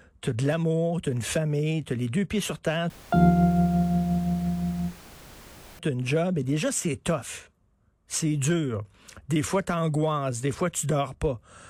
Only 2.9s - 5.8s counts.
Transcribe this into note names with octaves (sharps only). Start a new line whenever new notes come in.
D#2 F3 F5